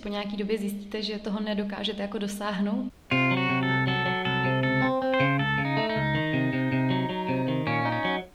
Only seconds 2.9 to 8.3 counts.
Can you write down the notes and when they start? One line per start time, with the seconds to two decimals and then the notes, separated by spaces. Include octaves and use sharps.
3.11 C3 F4
3.31 F#3
3.37 F#4
3.50 C3
3.63 A4
3.68 C2
3.87 F#3 A4
4.06 F#3
4.25 C2 A4
4.45 C3
4.63 C#2 A4
4.82 C4
5.02 C4
5.14 C5
5.20 C#3
5.39 C#2 A4
5.58 C#3
5.65 D#4
5.77 A3
5.89 D#4
5.96 C#2
6.15 D#3
6.33 C3
6.53 C3
6.72 C3
6.90 F#3
7.09 F#3
7.29 C3
7.48 D#3
7.67 A#2 C#4
7.85 D#4
7.92 C#4
8.05 F#3